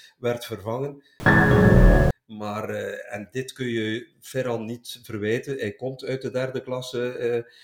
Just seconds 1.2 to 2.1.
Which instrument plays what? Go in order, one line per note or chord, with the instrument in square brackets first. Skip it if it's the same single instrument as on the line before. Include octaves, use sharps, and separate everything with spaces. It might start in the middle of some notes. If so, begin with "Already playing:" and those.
[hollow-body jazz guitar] G#2 C3 E3 [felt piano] G#6 A6
[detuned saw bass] D2 [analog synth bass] B2 [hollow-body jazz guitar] F#3 C#5
[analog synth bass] E1